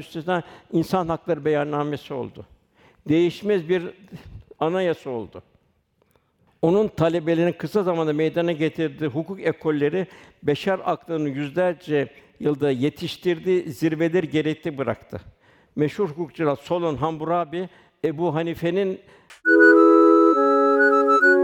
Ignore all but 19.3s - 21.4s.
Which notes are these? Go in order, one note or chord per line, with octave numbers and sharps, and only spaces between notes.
E4 G#4 B4 F#6
F#6
E6
C#4 G#4 C#5
F#6
E6
E6
C#4 F#4 C#5 F#6